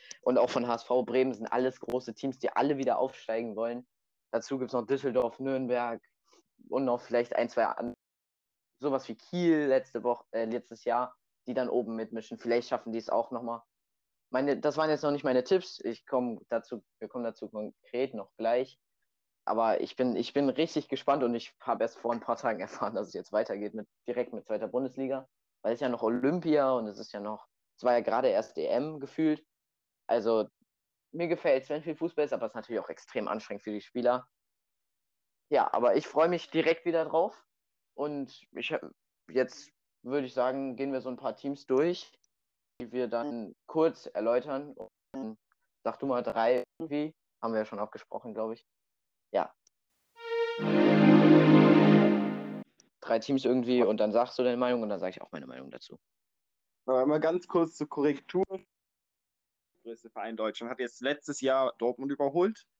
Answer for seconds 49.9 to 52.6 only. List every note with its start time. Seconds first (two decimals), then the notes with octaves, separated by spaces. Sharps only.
50.14 A#4
50.57 D#3 G#3 C4 D4 D#4 F4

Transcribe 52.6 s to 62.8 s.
Drei Teams irgendwie und dann sagst du deine Meinung und dann sage ich auch meine Meinung dazu. Aber mal ganz kurz zur Korrektur. Der größte Verein Deutschland hat jetzt letztes Jahr Dortmund überholt.